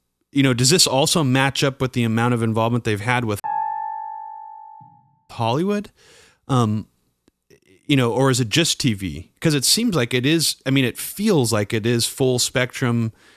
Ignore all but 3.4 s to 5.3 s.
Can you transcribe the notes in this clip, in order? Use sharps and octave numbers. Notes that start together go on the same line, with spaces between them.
G#5 A5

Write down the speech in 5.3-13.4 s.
Hollywood? Um, you know, or is it just TV? Because it seems like it is. I mean, it feels like it is full spectrum,